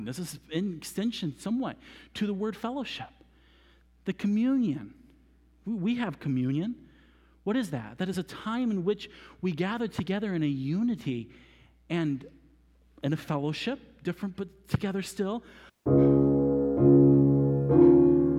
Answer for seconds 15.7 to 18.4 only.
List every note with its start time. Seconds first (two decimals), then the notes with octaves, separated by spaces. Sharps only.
15.86 C#2 C#3 G#3 C#4 F4
16.77 C#2 C#3 G#3 C#4 F4
17.69 D#2 D#3 C#4 F4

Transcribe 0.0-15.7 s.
This is in extension somewhat to the word fellowship. The communion. We have communion. What is that? That is a time in which we gather together in a unity and in a fellowship, different but together still,